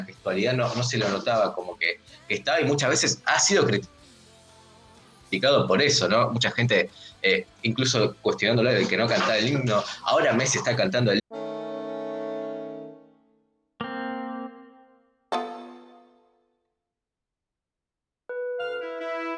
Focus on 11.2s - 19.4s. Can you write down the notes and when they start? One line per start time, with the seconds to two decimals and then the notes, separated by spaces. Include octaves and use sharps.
11.32 D#3 A3 C#4
13.81 A#3 C4
15.32 B3 F4 A4
18.29 B4
18.59 D2 F5 F6
18.81 E4
19.00 E4